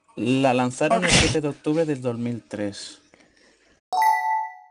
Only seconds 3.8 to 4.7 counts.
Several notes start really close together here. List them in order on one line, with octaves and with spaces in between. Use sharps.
F#5 A5 B6 G#5